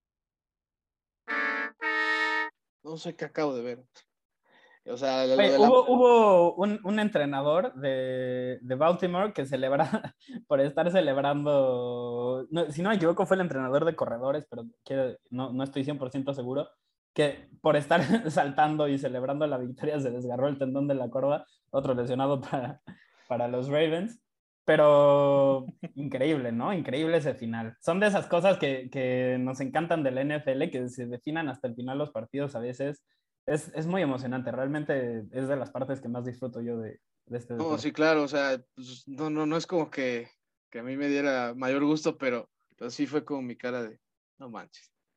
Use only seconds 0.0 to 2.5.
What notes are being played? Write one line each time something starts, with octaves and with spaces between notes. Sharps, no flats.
A3 A#3 C#4 D4 A4
D#4 A4 A#5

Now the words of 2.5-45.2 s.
no sé qué acabo de ver. O sea, hubo, un, entrenador de, Baltimore que celebra, por estar celebrando, si no me equivoco fue el entrenador de corredores, pero no, no estoy 100% seguro, que por estar saltando y celebrando la victoria se desgarró el tendón de la corva, otro lesionado para, para los Ravens. Pero increíble, ¿no? Increíble ese final. Son de esas cosas que, que nos encantan del NFL, que se definan hasta el final los partidos a veces es, es, muy emocionante, realmente es de las partes que más disfruto yo de, de este. No, sí, claro, o sea, pues, no, no, no es como que, que, a mí me diera mayor gusto, pero, pero sí fue como mi cara de, no manches,